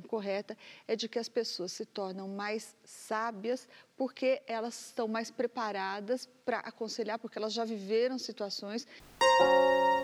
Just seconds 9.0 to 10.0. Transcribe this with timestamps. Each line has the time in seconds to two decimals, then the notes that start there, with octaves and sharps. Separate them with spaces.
9.21 C5 A#5
9.39 F#3 C#4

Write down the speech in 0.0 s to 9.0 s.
correta é de que as pessoas se tornam mais sábias porque elas estão mais preparadas para aconselhar, porque elas já viveram situações